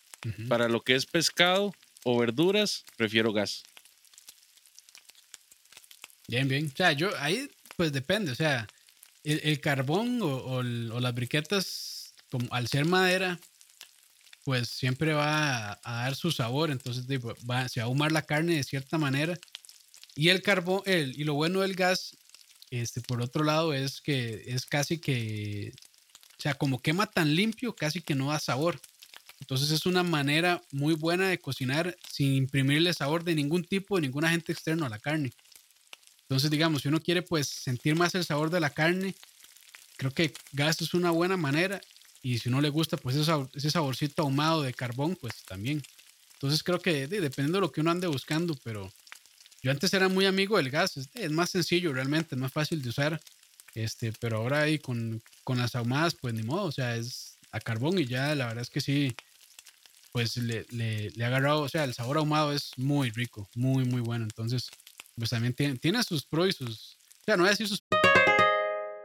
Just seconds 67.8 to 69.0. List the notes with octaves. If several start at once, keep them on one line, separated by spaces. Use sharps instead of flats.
D#5
C#5
C5
G#4
D#5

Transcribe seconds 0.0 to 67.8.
Para lo que es pescado o verduras, prefiero gas. Bien, bien. O sea, yo ahí pues depende. O sea, el, carbón o, las briquetas, como al ser madera, pues siempre va a, dar su sabor. Entonces va, se a ahumar la carne de cierta manera. Y el carbón, el, y lo bueno del gas, este, por otro lado, es que es casi que, o sea, como quema tan limpio, casi que no da sabor. Entonces es una manera muy buena de cocinar sin imprimirle sabor de ningún tipo, de ningún agente externo a la carne. Entonces, digamos, si uno quiere pues sentir más el sabor de la carne, creo que gas es una buena manera. Y si no le gusta pues ese, saborcito ahumado de carbón, pues también. Entonces creo que dependiendo de lo que uno ande buscando, pero yo antes era muy amigo del gas, es, más sencillo realmente, es más fácil de usar. Este, pero ahora ahí con, con las ahumadas, pues ni modo, o sea, es a carbón y ya la verdad es que sí, pues le, le, le ha agarrado, o sea, el sabor ahumado es muy rico, muy, muy bueno. Entonces, pues también tiene, tiene sus pros y sus, o sea, no voy a decir sus